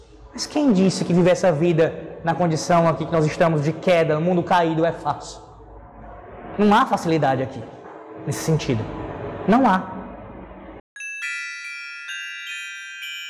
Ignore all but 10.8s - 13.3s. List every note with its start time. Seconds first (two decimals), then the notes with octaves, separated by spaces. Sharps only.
10.96 G#6 E7
11.22 F6 A6 B6 D7 D#7
11.64 D7
12.08 G6 G#6 F7
12.47 A6 D#7 G7
13.02 D7 F#7 G7